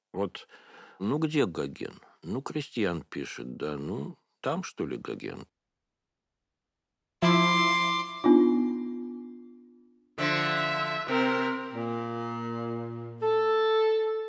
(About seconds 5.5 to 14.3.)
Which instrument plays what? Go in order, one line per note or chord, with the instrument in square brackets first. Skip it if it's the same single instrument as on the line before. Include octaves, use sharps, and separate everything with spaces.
[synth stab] F3 E4 [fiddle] C6 D6
[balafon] B3 D4 D#4 F4
[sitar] D3 F3 [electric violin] E5
[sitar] C3 [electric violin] C4 A#4
[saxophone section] A#2
A4